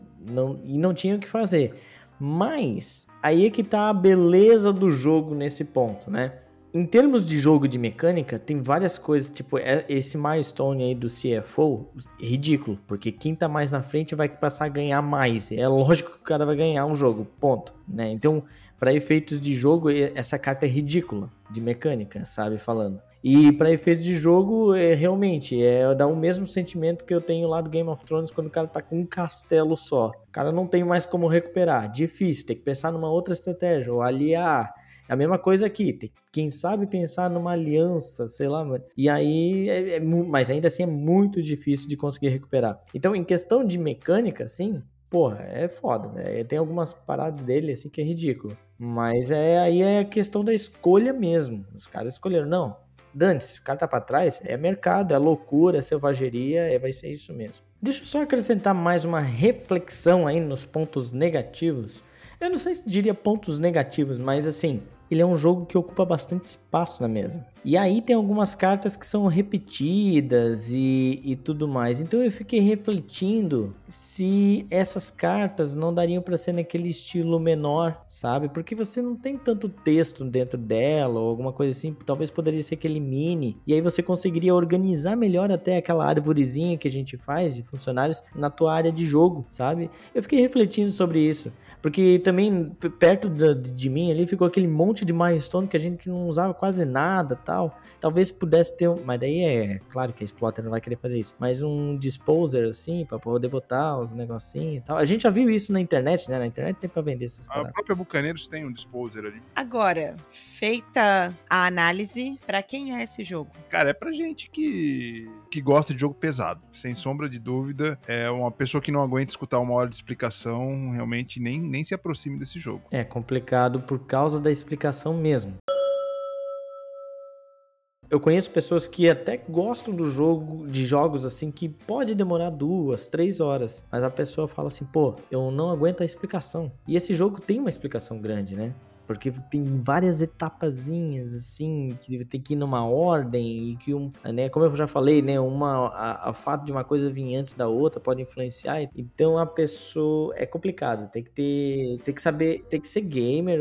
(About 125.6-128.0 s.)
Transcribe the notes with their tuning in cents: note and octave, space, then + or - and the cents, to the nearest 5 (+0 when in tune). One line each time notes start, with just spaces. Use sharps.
C#5 +0 E6 +0